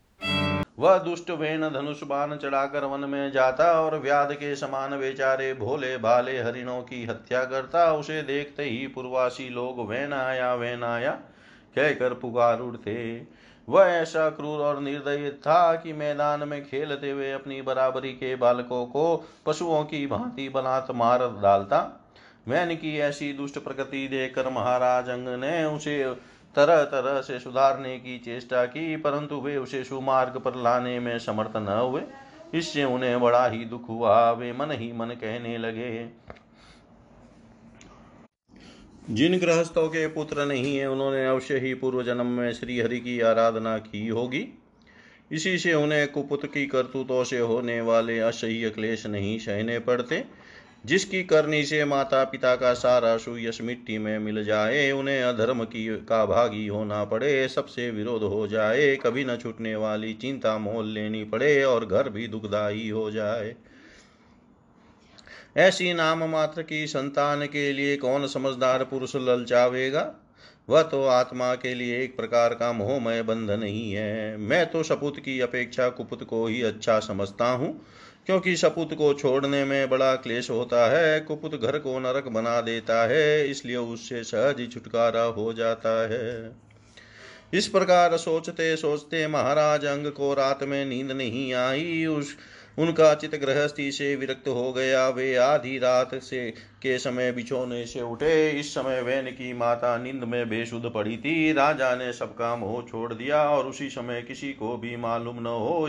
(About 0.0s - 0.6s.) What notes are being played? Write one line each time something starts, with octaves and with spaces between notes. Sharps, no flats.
F#2 D3 G3 E5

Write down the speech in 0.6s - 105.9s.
वह दुष्ट वेण धनुष बाण चढ़ाकर वन में जाता और व्याध के समान बेचारे भोले भाले हरिणों की हत्या करता। उसे देखते ही पूर्वासी लोग वैन आया वैन आया कहकर पुकार उठते। वह ऐसा क्रूर और निर्दय था कि मैदान में खेलते हुए अपनी बराबरी के बालकों को पशुओं की भांति बनात मार डालता। वैन की ऐसी दुष्ट प्रकृति देखकर महाराज अंग ने उसे तरह तरह से सुधारने की चेष्टा की, परंतु वे उसे सुमार्ग पर लाने में समर्थ न हुए। इससे उन्हें बड़ा ही दुख हुआ। वे मन ही मन कहने लगे, जिन गृहस्थों के पुत्र नहीं है, उन्होंने अवश्य ही पूर्व जन्म में श्री हरि की आराधना की होगी। इसी से उन्हें कुपुत की करतूतों से होने वाले असह्य क्लेश नहीं सहने पड़ते। जिसकी करनी से माता पिता का सारा सुयश मिट्टी में मिल जाए, उन्हें अधर्म की का भागी होना पड़े, सबसे विरोध हो जाए। कभी न छूटने वाली चिंता मोल लेनी पड़े और घर भी दुखदायी हो जाए। ऐसी नाम मात्र की संतान के लिए कौन समझदार पुरुष ललचावेगा? वह तो आत्मा के लिए एक प्रकार का मोहमय बंधन ही है। मैं तो सपूत की अपेक्षा कुपुत को ही अच्छा समझता हूँ। क्योंकि सपूत को छोड़ने में बड़ा क्लेश होता है, कुपुत घर को नरक बना देता है, इसलिए उससे सहज ही छुटकारा हो जाता है। इस प्रकार सोचते सोचते महाराज अंग को रात में नींद नहीं आई, उस उनका चित गृहस्थी से विरक्त हो गया। वे आधी रात से के समय बिछोने से उठे। इस समय वैन की माता नींद में बेसुध पड़ी थी। राजा ने सबका मोह छोड़ दिया और उसी समय किसी को भी मालूम न हो,